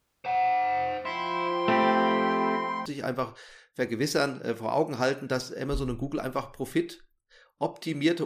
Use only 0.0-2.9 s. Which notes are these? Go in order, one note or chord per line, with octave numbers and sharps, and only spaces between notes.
C5 F#5
F3 E4 G5 C6
A3 C4 G4 B5